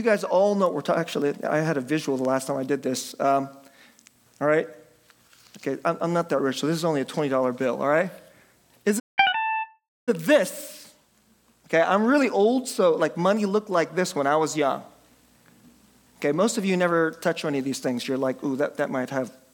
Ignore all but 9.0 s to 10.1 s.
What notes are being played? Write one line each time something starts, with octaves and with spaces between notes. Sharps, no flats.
G5
F#5
A5